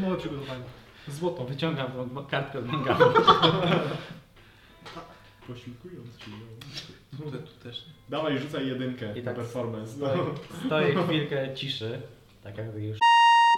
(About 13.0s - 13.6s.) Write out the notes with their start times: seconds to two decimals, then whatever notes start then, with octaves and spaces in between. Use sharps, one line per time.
13.02 A#5